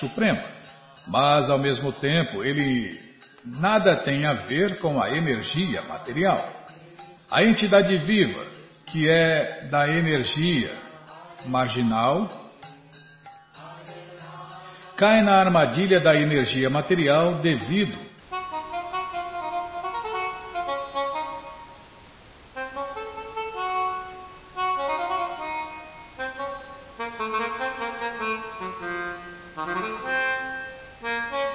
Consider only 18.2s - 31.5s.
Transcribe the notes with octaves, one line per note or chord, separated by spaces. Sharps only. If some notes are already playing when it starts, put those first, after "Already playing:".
F#4
D#4
F4
F#4
F4
F4
D#4
F4
F4
F#4
A#4
A4
F#4
F4
C#4
C#4
D#4
C4
C#4
A4
A4
A4
F#4
F#4
C#4
D#4
F4
F#4
F4
D#4
C4
C#4
A#3
A3
A3
A#3
C4
A#3
A#3
A3
F#3
F3
D#3
F3
F#3
A3
C4
A#3
C#4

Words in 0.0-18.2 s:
suprema, mas ao mesmo tempo ele nada tem a ver com a energia material. A entidade viva, que é da energia marginal, cai na armadilha da energia material devido